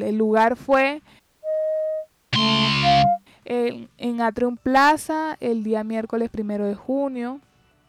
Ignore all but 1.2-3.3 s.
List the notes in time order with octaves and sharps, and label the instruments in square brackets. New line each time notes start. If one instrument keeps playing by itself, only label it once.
[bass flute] D#5
[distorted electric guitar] C#2 C6 [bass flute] A3
[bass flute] F5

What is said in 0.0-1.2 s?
El lugar fue